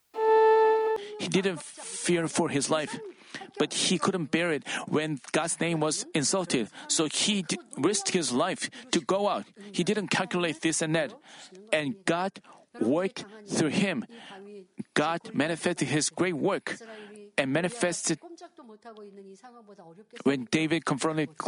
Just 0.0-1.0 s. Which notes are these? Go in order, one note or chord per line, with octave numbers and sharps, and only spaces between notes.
A4